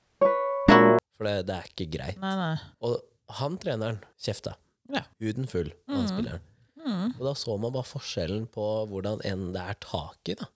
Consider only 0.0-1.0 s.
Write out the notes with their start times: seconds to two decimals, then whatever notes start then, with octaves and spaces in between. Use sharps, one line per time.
0.21 B4 C#5
0.68 A#2 F#3 G#3 D4 E4 F#4